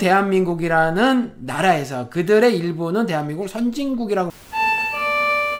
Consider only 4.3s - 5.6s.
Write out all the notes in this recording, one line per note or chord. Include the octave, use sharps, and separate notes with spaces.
A5
D5